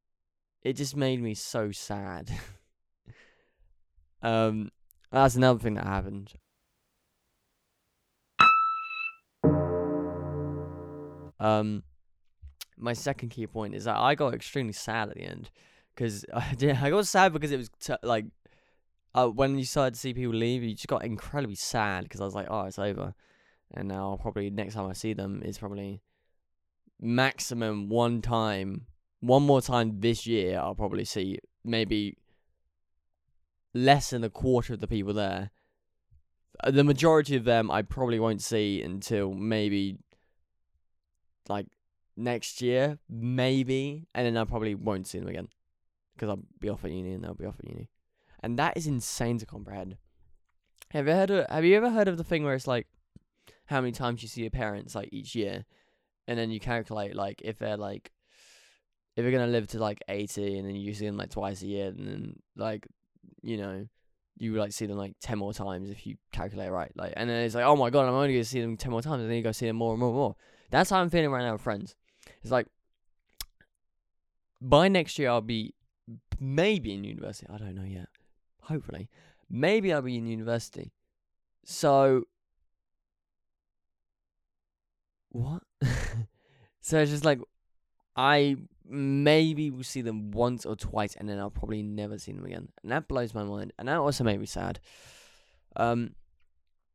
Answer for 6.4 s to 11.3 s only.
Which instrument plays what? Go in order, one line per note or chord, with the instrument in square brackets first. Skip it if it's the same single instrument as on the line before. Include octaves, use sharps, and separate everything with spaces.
[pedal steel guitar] E6
[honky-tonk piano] F2 D3